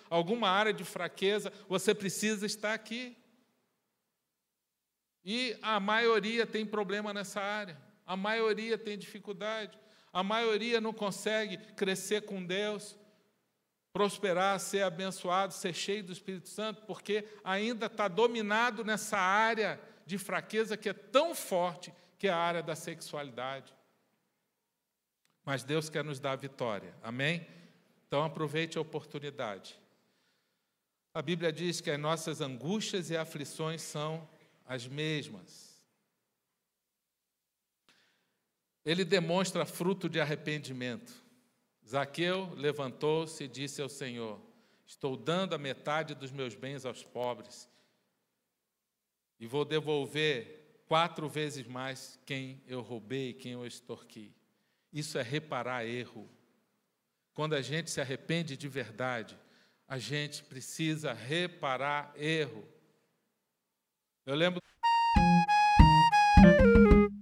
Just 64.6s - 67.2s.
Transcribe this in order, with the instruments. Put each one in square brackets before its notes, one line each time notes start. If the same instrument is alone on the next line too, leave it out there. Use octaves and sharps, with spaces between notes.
[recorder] A#5
[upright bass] F3 [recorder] G#5
[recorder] G#5
[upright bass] D#3 [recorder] A#5
[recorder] G#5
[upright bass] G3
[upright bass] F3 [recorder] D5
[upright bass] G3 [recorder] C5
[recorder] A#4
[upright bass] G#3
[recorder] G#4
[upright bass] G#3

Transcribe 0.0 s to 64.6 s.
alguma área de fraqueza, você precisa estar aqui. E a maioria tem problema nessa área, a maioria tem dificuldade, a maioria não consegue crescer com Deus. prosperar, ser abençoado, ser cheio do Espírito Santo, porque ainda está dominado nessa área de fraqueza que é tão forte, que é a área da sexualidade. Mas Deus quer nos dar a vitória, amém? Então aproveite a oportunidade. A Bíblia diz que as nossas angústias e aflições são as mesmas. Ele demonstra fruto de arrependimento. Zaqueu levantou-se e disse ao Senhor: Estou dando a metade dos meus bens aos pobres e vou devolver quatro vezes mais quem eu roubei, quem eu extorqui. Isso é reparar erro. Quando a gente se arrepende de verdade, a gente precisa reparar erro. Eu lembro